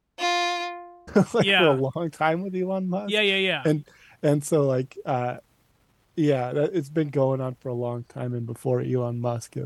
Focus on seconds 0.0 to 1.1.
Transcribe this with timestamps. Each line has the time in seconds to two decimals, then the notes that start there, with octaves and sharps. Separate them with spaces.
0.19 F4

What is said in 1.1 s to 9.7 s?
like Yeah. for a long time with Elon Musk. Yeah, yeah, yeah. and and so like uh yeah that, it's been going on for a long time and before elon musk it